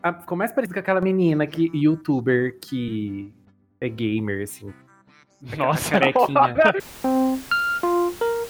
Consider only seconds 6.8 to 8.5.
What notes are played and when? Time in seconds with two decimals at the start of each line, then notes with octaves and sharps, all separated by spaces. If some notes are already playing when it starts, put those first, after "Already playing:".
7.04 C4
7.51 F6
7.83 F4
8.21 A#4